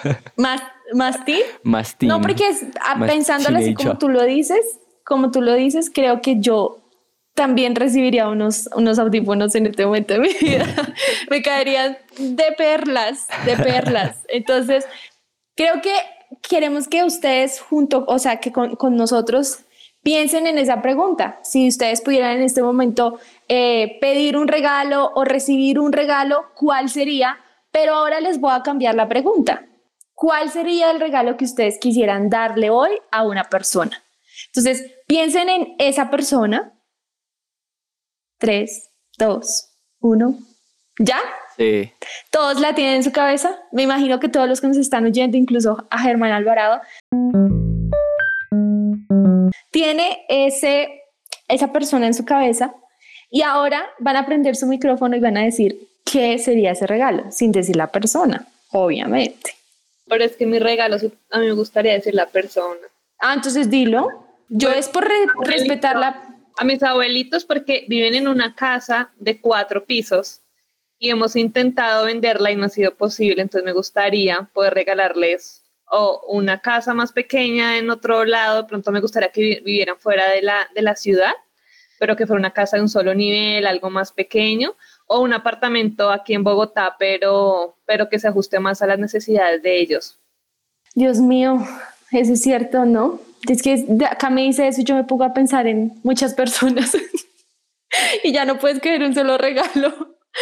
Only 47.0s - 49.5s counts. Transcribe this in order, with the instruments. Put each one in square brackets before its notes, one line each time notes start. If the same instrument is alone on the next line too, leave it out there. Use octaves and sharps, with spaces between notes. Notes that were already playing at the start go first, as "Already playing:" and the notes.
[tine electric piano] B3
G3
A1
D5
G6
G#3
G3
F#3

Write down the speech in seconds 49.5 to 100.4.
tiene ese, esa persona en su cabeza. Y ahora van a prender su micrófono y van a decir qué sería ese regalo, sin decir la persona, obviamente. Pero es que mi regalo, a mí me gustaría decir la persona. Ah, entonces dilo. Yo Bueno, es por re- respetar la... A mis abuelitos porque viven en una casa de cuatro pisos y hemos intentado venderla y no ha sido posible. Entonces me gustaría poder regalarles o una casa más pequeña en otro lado. De pronto me gustaría que vi- vivieran fuera de la, de la ciudad, pero que fuera una casa de un solo nivel, algo más pequeño. O un apartamento aquí en Bogotá, pero, pero que se ajuste más a las necesidades de ellos. Dios mío, eso es cierto, ¿no? Es que acá me dice eso y yo me pongo a pensar en muchas personas y ya no puedes creer un solo regalo.